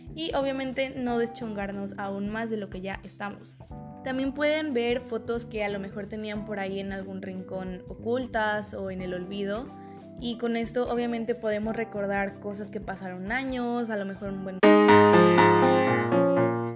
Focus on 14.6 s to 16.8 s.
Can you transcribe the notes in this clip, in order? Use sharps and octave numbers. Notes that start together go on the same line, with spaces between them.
G#3 D#4
G#2
F3
G#2
C4
A#2
F3 C#4
A#2